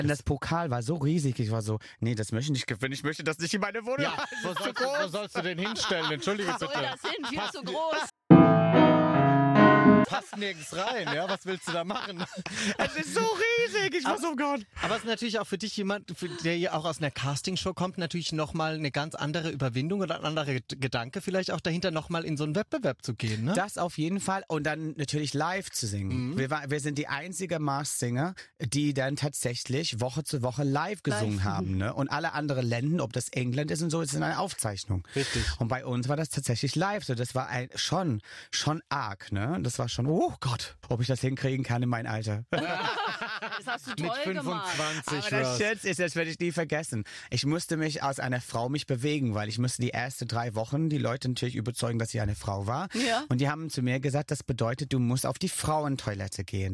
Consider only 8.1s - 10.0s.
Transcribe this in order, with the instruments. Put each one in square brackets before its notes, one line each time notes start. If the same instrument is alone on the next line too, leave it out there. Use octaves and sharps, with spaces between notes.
[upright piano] A2 [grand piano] E3
[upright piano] F#3 B3 D#4
C#3
G#3 D#4 F#4
[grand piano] G#3